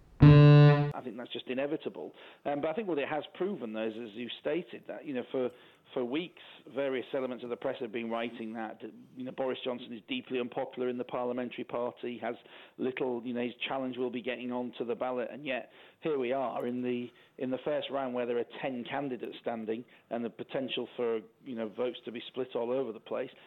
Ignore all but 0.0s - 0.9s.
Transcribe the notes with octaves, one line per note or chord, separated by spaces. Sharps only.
D3